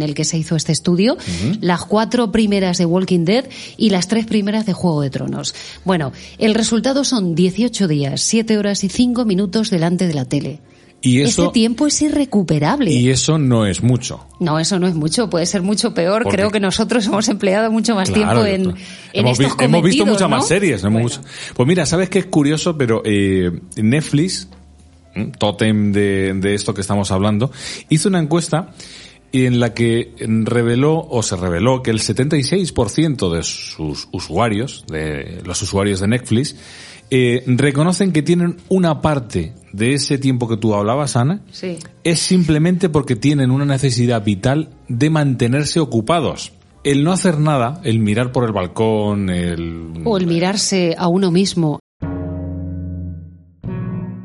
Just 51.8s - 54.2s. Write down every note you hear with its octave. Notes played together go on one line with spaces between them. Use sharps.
F2 D#3 C#4
A1 B2 F#3